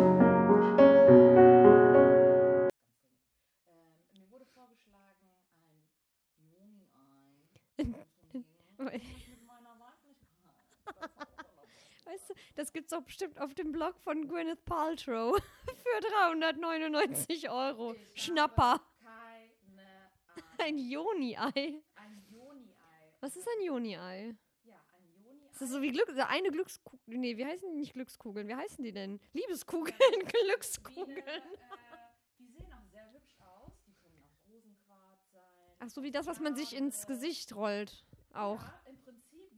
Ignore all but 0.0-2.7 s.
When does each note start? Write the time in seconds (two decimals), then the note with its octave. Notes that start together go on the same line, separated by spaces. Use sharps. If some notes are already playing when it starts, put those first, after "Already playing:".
Already playing: C#3 F#3 A#3 D#4
0.20 A#3
0.49 G#3
0.78 C#4
1.08 B2
1.36 F#4
1.64 G#3
1.94 C#4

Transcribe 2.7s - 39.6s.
ganz dringend, ähm, mir wurde vorgeschlagen, ein mit meiner Weiblichkeit besser auseinanderzusetzen. Weißt du, das gibt's doch bestimmt auf dem Blog von Gwyneth Paltrow für 399 Euro. Ich Schnapper. Ein Joni-Ei. Ein Joni-Ei. Was ist ein Joni-Ei? Ja, ein Joni-Ei. Ist das so wie Glück, eine Glückskugel? Nee, wie heißen die nicht Glückskugeln? Wie heißen die denn? Liebeskugeln, Wie Glückskugeln. eine, äh, die sehen auch sehr hübsch aus. Die können aus Rosenquarz sein. Ach so, wie das, was man sich ins. Gesicht rollt. Auch. Ja, im Prinzip.